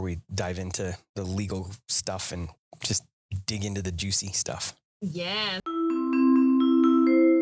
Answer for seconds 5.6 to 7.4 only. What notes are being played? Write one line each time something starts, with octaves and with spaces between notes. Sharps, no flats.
E4
C4
C4
C4
E4
E4
C5